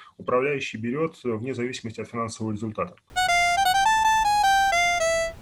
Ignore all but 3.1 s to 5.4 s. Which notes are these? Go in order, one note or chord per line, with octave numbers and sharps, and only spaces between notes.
F#5
F5
G5
F#5
G5
A5
A5
G#5
G5
F5
E5